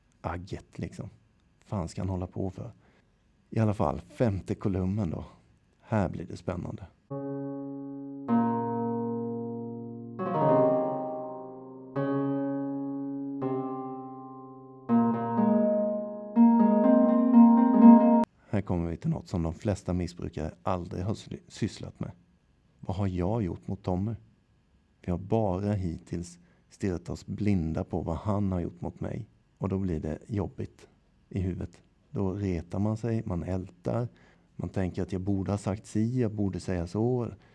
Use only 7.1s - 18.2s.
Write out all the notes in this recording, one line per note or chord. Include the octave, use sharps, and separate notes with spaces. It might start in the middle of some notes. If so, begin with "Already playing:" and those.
Already playing: C#3
A#2
F#3
F3
D#3
C#3
C3
C#3
C3
A#2
A#2
G#3
A#3
G#3
C4
C4
A#3
C4
G#3
A#3
A#3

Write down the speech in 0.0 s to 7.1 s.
agget liksom. fan ska han hålla på för? I alla fall, femte kolumnen då. Här blir det spännande.